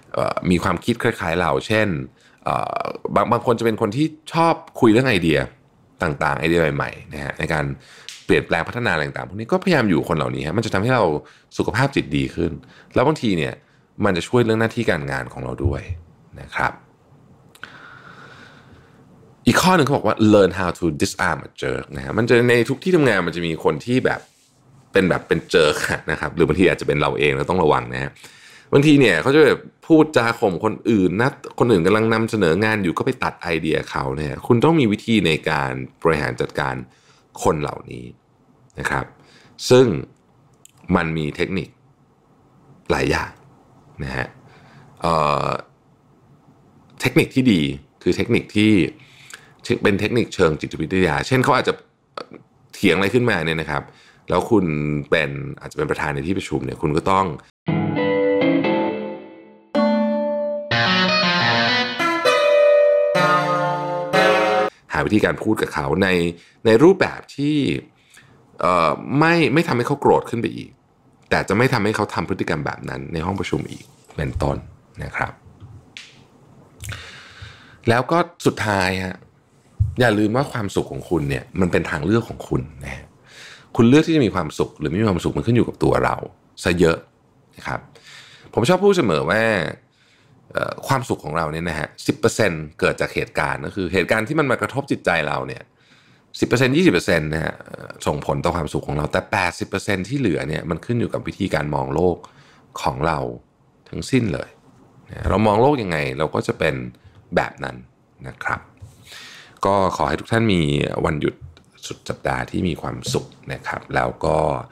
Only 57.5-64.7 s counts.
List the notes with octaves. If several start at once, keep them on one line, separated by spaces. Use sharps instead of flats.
G#2 B2 D3 E3
D4 B4
E3 C#4 D#4 E4 C5
G#3 E4 F#4 A4 C5 D5
A3 B3 D4 C#6
A#2
F#3
D#5
F3
A#2
A#2
B3
E4
B4 D5 D#5
D3 F3
G#2 F#3 G#3